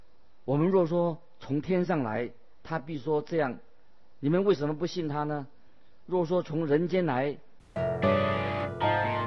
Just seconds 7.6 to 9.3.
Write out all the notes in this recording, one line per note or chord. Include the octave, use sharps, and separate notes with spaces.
F1 A2 A#4 E5
G2 D4 G#4 B4 C#5 D5 D6 B6
A#4 B4
G#2 F3 G4 D#5 F#5 A5 A#5
A#2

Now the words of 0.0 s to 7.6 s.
我们若说从天上来，他必说这样。你们为什么不信他呢？若说从人间来，